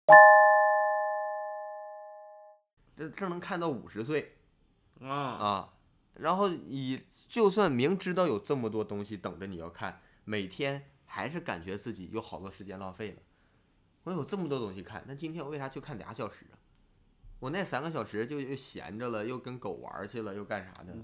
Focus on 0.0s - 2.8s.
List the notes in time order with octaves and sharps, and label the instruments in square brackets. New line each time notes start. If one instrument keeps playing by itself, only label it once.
[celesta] D#5 G#5 C6 A6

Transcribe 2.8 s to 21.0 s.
这这能看到五十岁。啊，啊，然后你就算明知道有这么多东西等着你要看，每天还是感觉自己有好多时间浪费了。我有这么多东西看，那今天我为啥就看俩小时啊？我那三个小时就又闲着了，又跟狗玩去了，又干啥的你？